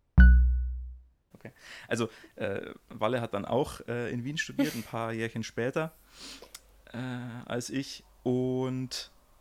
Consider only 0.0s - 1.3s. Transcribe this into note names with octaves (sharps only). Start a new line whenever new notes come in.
B1 F#6